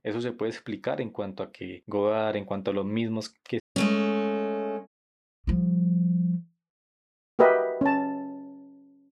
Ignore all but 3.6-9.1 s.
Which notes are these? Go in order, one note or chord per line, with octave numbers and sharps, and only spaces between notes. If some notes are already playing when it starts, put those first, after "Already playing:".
G#3 A3 C#4
F3 G3
F#4 G4 A#4 B4 D#5 E5
C#4 A5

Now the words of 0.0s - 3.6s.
Eso se puede explicar en cuanto a que Godard, en cuanto a los mismos que